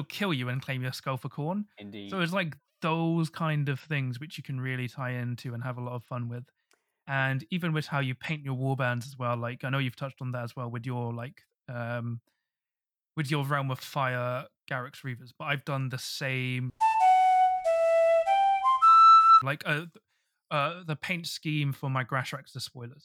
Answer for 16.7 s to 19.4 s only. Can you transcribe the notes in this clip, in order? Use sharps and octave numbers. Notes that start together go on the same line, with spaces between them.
A5
F#5
E5
G5
C6
E6